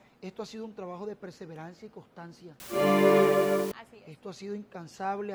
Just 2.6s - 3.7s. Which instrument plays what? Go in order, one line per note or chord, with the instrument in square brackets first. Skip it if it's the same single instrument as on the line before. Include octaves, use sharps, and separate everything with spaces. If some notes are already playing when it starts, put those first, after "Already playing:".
[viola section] D3 G3 F4 D5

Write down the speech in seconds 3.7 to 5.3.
Así es. Esto ha sido incansable.